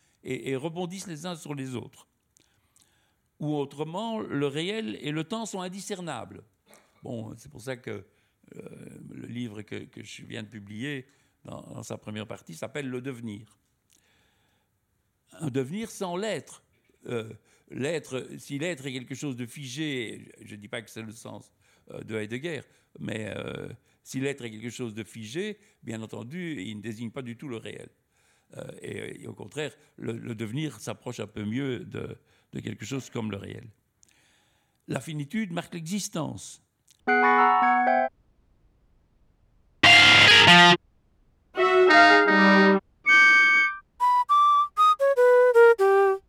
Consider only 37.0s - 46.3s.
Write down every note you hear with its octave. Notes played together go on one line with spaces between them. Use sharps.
B3 G#4 F#5 F#6 C7 D7
G#5 B5 C#6 A6 A#6 C#7
F#5 A#5 C#6 E6
B3 F#5 G#6 C#7
C5 E5 G5 G6
G#2 F5
G#4 A#4
F3
F#4 E5
D#4 G#4 F5
G3 D#4
D6 G6 C#7
B5
D6
D#6
C#5
B4
A#4
G4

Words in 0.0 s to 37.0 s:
et, rebondissent les uns sur les autres. Ou autrement, le réel et le temps sont indiscernables. Bon, c'est pour ça que euh, le livre que, je viens de publier dans sa première partie s'appelle Le devenir. Un devenir sans l'être. Euh, l'être, si l'être est quelque chose de figé, je ne dis pas que c'est le sens de Heidegger, mais euh, si l'être est quelque chose de figé, bien entendu, il ne désigne pas du tout le réel. Et, au contraire, le, devenir s'approche un peu mieux de, quelque chose comme le réel. La finitude marque l'existence.